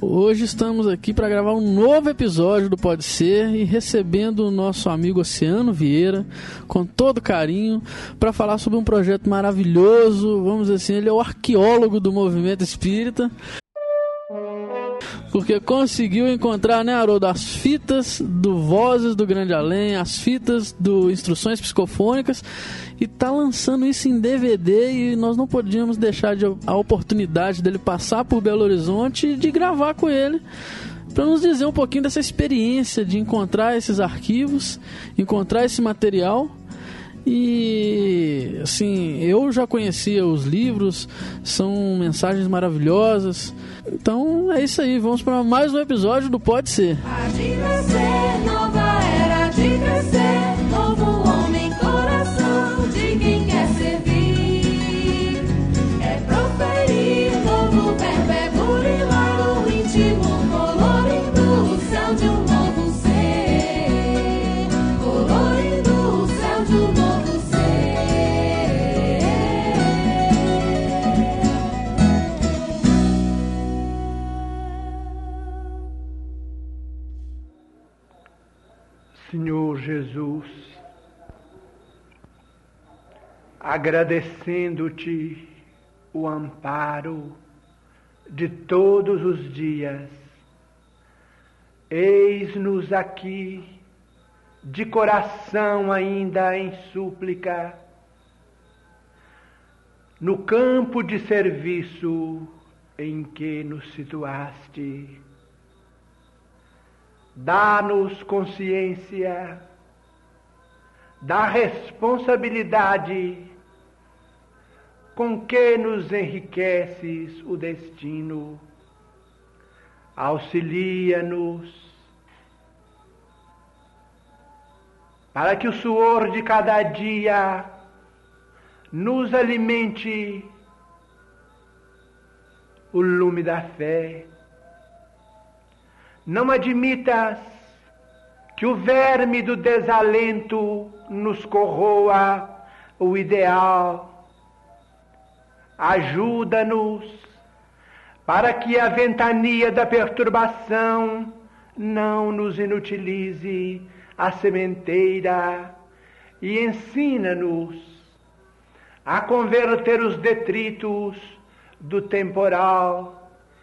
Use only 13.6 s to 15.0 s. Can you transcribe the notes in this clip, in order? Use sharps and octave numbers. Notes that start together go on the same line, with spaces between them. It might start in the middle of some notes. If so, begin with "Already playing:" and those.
D5
G#3
B3